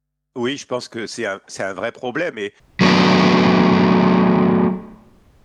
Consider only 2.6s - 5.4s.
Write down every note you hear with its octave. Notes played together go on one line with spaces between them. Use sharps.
F#3 A3 B3 D4